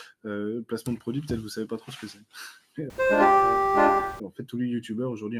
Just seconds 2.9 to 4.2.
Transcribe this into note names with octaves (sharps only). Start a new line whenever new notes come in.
C5
G#3 D4 F4
G4
A#2
G#3 D4 F4